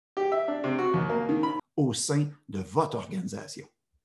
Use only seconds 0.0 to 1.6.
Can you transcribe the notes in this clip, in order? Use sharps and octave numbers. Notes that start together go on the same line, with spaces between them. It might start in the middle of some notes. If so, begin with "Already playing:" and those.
G4
E5
D4
C3
F#4
D#2
A#3
D#3
B5